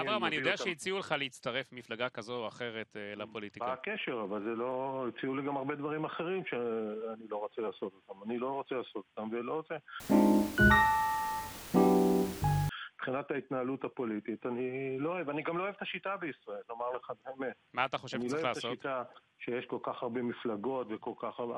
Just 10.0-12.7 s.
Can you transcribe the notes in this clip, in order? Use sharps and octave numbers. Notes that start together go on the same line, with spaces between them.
G#3 C4 D4 D#4 F4
G#1 C#2 B2 G#3 F4 F#6
A5 D6 E6 A#6
F#3 B3 D4 E4 G4
G1 G#5